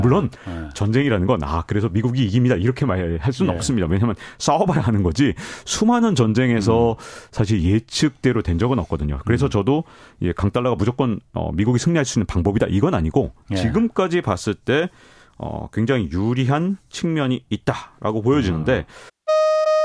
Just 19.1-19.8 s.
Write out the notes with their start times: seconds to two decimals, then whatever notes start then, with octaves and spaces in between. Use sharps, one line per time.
19.28 D#5
19.66 D#5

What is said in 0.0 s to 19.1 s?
물론 네. 전쟁이라는 건 아 그래서 미국이 이깁니다 이렇게 말할 수는 네. 없습니다 왜냐하면 싸워봐야 하는 거지 수많은 전쟁에서 음. 사실 예측대로 된 적은 없거든요 그래서 음. 저도 예, 강달러가 무조건 어, 미국이 승리할 수 있는 방법이다 이건 아니고 예. 지금까지 봤을 때 어, 굉장히 유리한 측면이 있다라고 보여지는데 음.